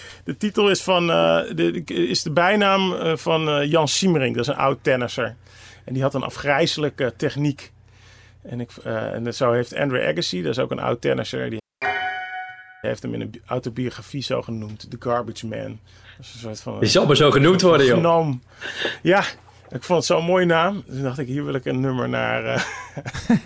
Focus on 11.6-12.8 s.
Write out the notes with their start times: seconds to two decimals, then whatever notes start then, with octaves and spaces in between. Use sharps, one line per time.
11.82 F#5 F#6 G#6 A#6 C7 D7